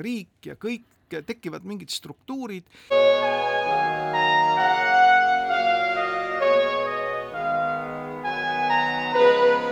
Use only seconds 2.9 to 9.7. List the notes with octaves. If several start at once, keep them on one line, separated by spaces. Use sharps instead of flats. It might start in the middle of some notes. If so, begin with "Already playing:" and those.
Already playing: B2 G#3 B3 C#5
G#5
D#3 F#3 A#3
A#5
C#3 F#3 A#3 F#5
A#2 F#3 A#3 F5
D#5
B2 G#3 B3 C#5
D#5
D#3 G#3 B3 F5
D#3 F#3 B3 G#5
A#5
C#3 F3 G#3 B3 B4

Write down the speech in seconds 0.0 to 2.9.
riik ja kõik tekivad mingid struktuurid,